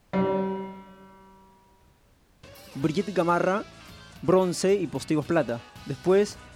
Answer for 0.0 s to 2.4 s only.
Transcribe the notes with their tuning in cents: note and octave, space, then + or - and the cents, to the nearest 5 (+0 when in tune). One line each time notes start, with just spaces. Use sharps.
G3 -35